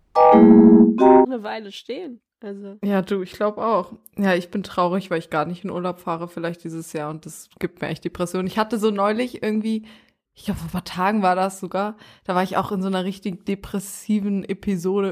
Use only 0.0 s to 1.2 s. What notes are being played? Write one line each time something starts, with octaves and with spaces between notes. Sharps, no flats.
B4 D#5 G5 G#5 A#5 D6
G3 A3 A#3 E4 G#4
C4 F#4 G4 D#5 G5 A#5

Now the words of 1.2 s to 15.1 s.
eine Weile stehen. Also. Ja, du, ich glaube auch. Ja, ich bin traurig, weil ich gar nicht in Urlaub fahre, vielleicht dieses Jahr und das gibt mir echt Depressionen. Ich hatte so neulich irgendwie, ich glaube, vor ein paar Tagen war das sogar, da war ich auch in so einer richtig depressiven Episode